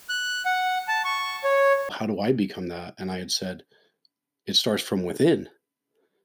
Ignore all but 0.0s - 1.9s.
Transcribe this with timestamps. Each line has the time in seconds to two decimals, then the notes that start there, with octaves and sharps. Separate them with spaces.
0.09 F#6
0.45 F#5
0.88 A5
1.05 C#6
1.44 C#5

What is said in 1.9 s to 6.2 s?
how do i become that and i had said it starts from within.